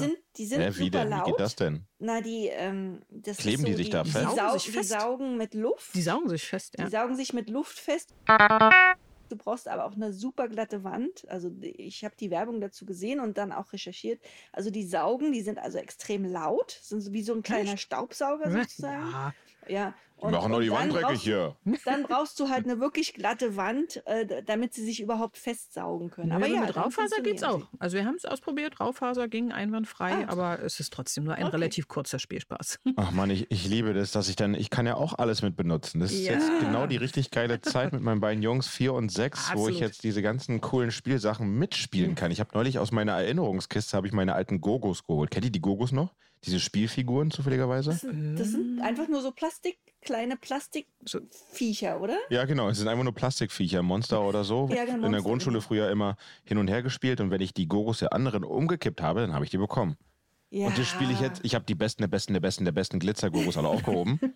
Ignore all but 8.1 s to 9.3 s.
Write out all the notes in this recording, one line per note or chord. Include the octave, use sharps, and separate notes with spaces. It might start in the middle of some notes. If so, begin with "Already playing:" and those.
A3
G#3
A3
A3
F#4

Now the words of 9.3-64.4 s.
Du brauchst aber auch eine super glatte Wand. Also ich habe die Werbung dazu gesehen und dann auch recherchiert. Also die saugen, die sind also extrem laut, sind wie so ein kleiner Echt? Staubsauger sozusagen. Ja. Ja, und, machen nur die Wand dreckig hier. Dann brauchst du halt eine wirklich glatte Wand, äh, damit sie sich überhaupt festsaugen können. aber ja, mit Raufaser geht es auch. Also wir haben es ausprobiert, Raufaser ging einwandfrei, ah. aber es ist trotzdem nur ein okay. relativ kurzer Spielspaß. Ach man, ich, ich liebe das, dass ich dann, ich kann ja auch alles mit benutzen. Das ist ja. jetzt genau die richtig geile Zeit mit meinen beiden Jungs, vier und sechs, Absolut. wo ich jetzt diese ganzen coolen Spielsachen mitspielen kann. Ich habe neulich aus meiner Erinnerungskiste habe ich meine alten Gogos geholt. Kennt ihr die Gogos noch? Diese Spielfiguren zufälligerweise? Das sind, das sind einfach nur so Plastik kleine Plastikviecher, oder? Ja, genau. Es sind einfach nur Plastikviecher, Monster oder so. Ja, genau, In der Grundschule genau. früher immer hin und her gespielt und wenn ich die Gogos der anderen umgekippt habe, dann habe ich die bekommen. Ja. Und das spiele ich jetzt. Ich habe die besten, der besten, der besten, der besten Glitzer-Gogos alle aufgehoben.